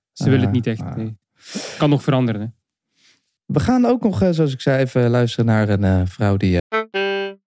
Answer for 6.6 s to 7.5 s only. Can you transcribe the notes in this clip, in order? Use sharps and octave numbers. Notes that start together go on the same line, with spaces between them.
A3
G3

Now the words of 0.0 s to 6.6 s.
Ze wil het Ah, niet echt. ah. Nee. Kan nog veranderen, hè. We gaan ook nog, eh, zoals ik zei, even luisteren naar een eh, vrouw die